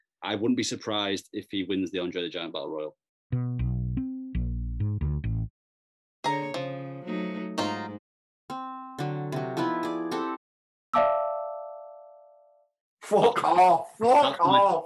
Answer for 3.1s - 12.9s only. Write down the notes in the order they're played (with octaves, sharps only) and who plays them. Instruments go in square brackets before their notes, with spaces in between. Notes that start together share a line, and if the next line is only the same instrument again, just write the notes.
[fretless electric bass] B2
B1
C4
A#1
G#2
D2
A1
[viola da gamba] D3 C#5 [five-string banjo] G#4 A#5
[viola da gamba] C#3 [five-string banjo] F3
[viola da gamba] F#3 A3 D#4
[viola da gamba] G#2 [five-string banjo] F#3 D#4 F4
[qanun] C4
D3 F#3
C3 F#3
F3 B3 D#4 E4
G#4 D5
C4 G4 A4 F#5
[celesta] D5 E5 F5 A5 D6 E6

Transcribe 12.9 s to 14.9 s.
Fuck off! Fuck that's my, off!